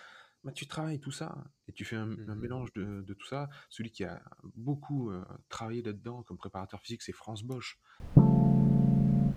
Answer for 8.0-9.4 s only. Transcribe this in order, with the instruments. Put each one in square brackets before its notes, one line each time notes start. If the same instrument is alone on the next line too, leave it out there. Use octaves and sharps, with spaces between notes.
[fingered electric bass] C#3 F3 G3 A3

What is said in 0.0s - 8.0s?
Bah, tu travailles tout ça et tu fais un, mmh mélange de, tout ça. Celui qui a beaucoup euh, travaillé là-dedans comme préparateur physique, c'est France Bosch,